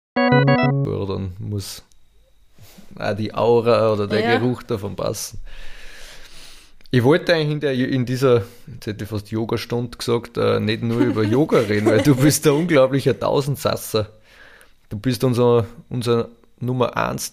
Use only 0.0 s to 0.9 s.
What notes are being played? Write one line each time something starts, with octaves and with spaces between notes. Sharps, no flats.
B3 C#5
C#3 B4
B3 C#5
E5
C#3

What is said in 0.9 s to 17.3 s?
Euro, dann muss auch die Aura oder der ja. Geruch davon passen. Ich wollte eigentlich in, der, in dieser, jetzt hätte ich fast Yoga-Stunde gesagt, äh, nicht nur über Yoga reden, weil du bist ein unglaublicher Tausendsasser. Du bist unser, unser Nummer 1